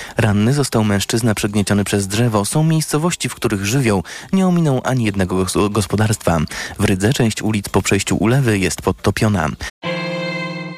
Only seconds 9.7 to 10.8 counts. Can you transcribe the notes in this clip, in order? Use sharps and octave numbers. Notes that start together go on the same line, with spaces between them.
D#3 F3 E4 C5 C7